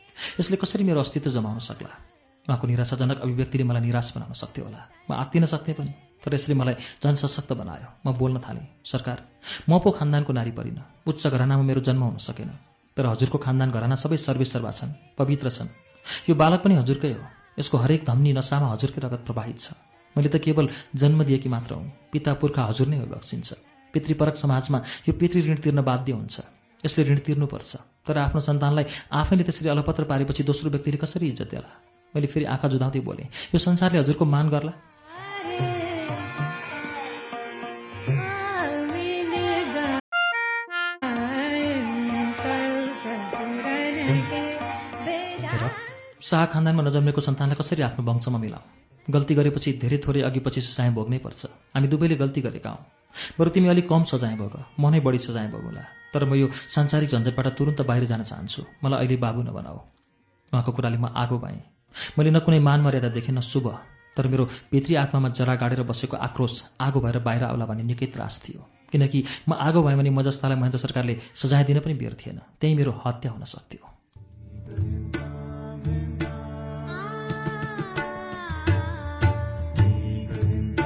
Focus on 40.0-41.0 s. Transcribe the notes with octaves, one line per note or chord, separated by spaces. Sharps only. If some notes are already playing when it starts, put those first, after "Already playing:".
F5
A#4
F4